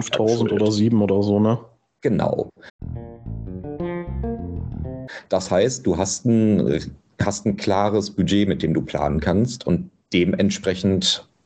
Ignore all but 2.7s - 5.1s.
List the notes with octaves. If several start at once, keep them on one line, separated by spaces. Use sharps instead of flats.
E1
A#2
A1
F#2
D3
F3
C2
A#3
F2
E1
D#1
C3